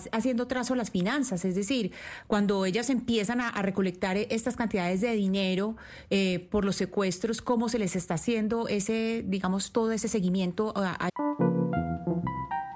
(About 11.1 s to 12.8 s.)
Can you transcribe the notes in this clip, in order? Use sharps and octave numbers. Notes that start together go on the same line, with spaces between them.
D4 B5
C#3 F3 A#3 B4
E2 F5
E3 F3
C2 B5
G5 A#5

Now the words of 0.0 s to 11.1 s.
haciendo trazo a las finanzas? Es decir, cuando ellas empiezan a, recolectar estas cantidades de dinero eh, por los secuestros, ¿cómo se les está haciendo ese, digamos, todo ese seguimiento a,